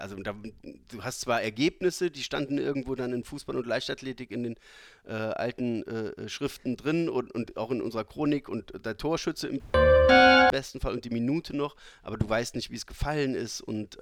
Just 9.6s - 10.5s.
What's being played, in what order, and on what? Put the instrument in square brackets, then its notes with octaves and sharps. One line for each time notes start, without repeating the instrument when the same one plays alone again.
[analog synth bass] D#2 [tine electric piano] C5 [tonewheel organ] D5
[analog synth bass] C4 [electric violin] F#5 [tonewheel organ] G#5 F6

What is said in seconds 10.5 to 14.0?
besten Fall und die Minute noch, aber du weißt nicht, wie es gefallen ist und